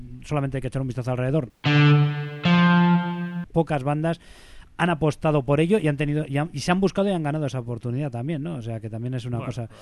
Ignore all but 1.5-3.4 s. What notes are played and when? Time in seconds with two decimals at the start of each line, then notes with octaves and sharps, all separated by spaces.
1.66 D3
2.45 F3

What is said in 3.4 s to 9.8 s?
Pocas bandas han apostado por ello y han tenido y, han- y se han buscado y han ganado esa oportunidad también, ¿no? O sea que también es una Bueno, cosa.